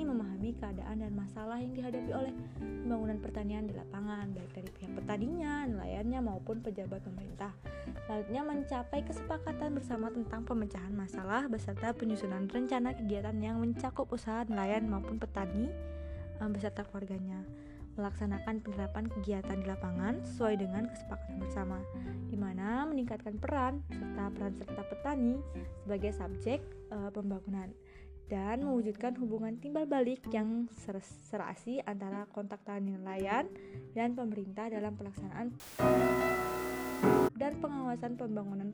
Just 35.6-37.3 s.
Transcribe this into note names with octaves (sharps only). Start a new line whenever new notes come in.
C2 B2 F#3 D#5
E5
E5
E1 E2 C#3 F#3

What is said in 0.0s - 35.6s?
memahami keadaan dan masalah yang dihadapi oleh pembangunan pertanian di lapangan baik dari pihak petaninya, nelayannya maupun pejabat pemerintah. Selanjutnya mencapai kesepakatan bersama tentang pemecahan masalah beserta penyusunan rencana kegiatan yang mencakup usaha nelayan maupun petani eh, beserta keluarganya melaksanakan penerapan kegiatan di lapangan sesuai dengan kesepakatan bersama, di mana meningkatkan peran serta peran serta petani sebagai subjek e, pembangunan dan mewujudkan hubungan timbal balik yang serasi antara kontak tani nelayan dan pemerintah dalam pelaksanaan